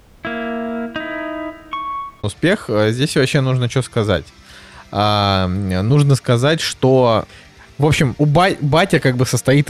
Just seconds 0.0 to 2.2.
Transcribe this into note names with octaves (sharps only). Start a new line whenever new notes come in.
A#3 E4
D#4 E4
C#6